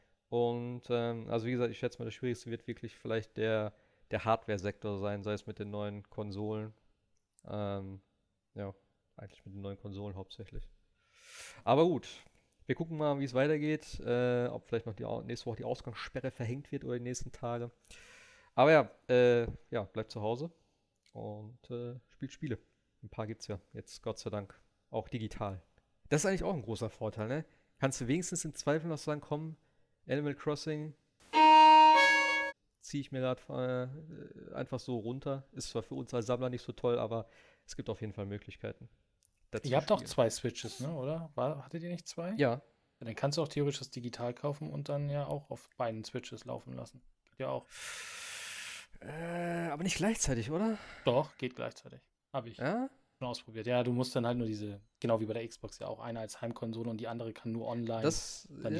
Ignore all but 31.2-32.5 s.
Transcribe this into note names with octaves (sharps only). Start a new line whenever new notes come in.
D#4
C#5